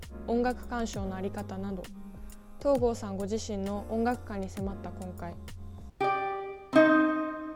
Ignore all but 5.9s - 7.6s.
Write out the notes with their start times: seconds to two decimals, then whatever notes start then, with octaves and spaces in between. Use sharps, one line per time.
6.00 G4 D5
6.73 C4 D#4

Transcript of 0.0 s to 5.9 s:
音楽鑑賞の在り方など東郷さんご自身の音楽観に迫った今回。